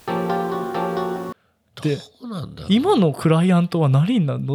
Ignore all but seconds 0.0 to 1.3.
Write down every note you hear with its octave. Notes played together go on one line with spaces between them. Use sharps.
F3 A#3 C#4 G4 A4
F4 G4
F#4
F3 A#3 C#4 G4 A4
F#4